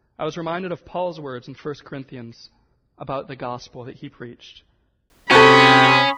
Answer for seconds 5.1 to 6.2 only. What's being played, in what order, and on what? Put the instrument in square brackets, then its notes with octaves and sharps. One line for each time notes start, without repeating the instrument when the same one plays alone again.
[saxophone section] C3 [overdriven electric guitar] C#4 [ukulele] F#4 A4 [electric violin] B5 D#6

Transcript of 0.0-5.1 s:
I was reminded of Paul's words in 1 Corinthians about the gospel that he preached.